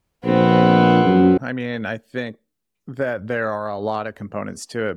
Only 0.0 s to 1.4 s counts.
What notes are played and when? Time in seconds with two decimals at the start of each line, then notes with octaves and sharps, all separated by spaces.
0.25 A#1 B3 C4
1.05 F#2